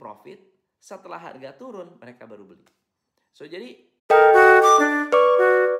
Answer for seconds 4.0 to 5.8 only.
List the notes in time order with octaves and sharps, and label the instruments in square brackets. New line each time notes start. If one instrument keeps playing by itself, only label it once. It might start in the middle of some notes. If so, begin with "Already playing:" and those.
[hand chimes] A4 D#5 G5 [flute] A#4
[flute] F#4
D6
D4
[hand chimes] B4 D5 D6 [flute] C#6
[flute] F#4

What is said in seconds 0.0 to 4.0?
profit setelah harga turun mereka baru beli. So jadi